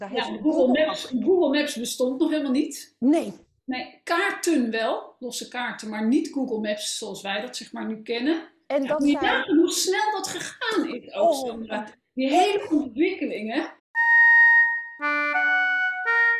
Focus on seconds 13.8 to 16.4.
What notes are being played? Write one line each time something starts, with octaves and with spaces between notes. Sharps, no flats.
A#5
D4
F#5
A#4